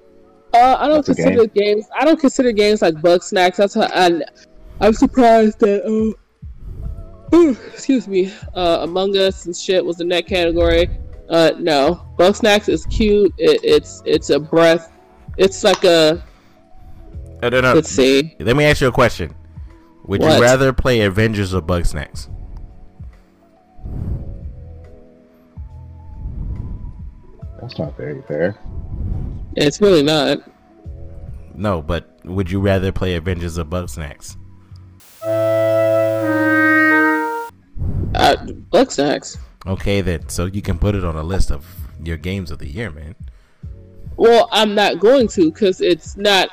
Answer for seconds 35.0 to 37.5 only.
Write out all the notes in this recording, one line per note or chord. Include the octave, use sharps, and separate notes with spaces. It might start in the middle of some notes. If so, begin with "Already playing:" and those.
A2 E5
D#4
A#4